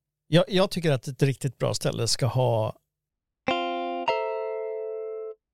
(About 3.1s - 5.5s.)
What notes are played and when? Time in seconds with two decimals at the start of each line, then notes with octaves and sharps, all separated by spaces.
3.48 C4 F4
4.08 A4 C5 E5 A#5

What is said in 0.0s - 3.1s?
Jag, jag tycker att ett riktigt bra ställe ska ha